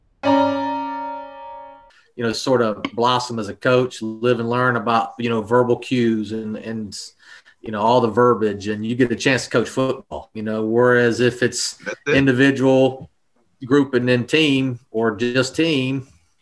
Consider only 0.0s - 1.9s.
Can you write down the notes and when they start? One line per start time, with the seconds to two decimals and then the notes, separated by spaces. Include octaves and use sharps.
0.23 C#4 D5 A#5